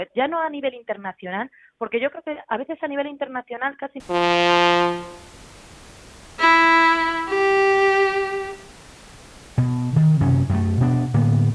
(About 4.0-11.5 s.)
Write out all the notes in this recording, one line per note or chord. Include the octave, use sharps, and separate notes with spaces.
F3
E4
G4
B2
D#3
F#2 C3 C#4
F#2 A3
B2 B3 D4
A2 D3 A#3 B3